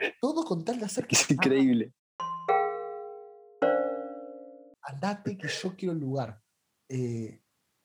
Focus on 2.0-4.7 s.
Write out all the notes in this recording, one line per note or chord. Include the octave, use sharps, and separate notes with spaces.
C6
G#4 A#4 F5 G5
C#4 D4 A#4 C5 D5 F5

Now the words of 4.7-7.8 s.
andate que yo quiero el lugar. Eh,